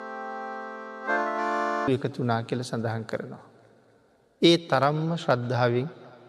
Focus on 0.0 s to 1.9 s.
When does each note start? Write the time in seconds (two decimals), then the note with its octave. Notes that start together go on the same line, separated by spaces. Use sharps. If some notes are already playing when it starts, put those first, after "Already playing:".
Already playing: A3 C4 G4
1.06 A3 D4 F4 C5
1.26 E5
1.37 D5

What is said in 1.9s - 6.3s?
එකතුනා කියල සඳහන් කරනවා. ඒ තරම්ම ශ්‍රද්ධාවෙන්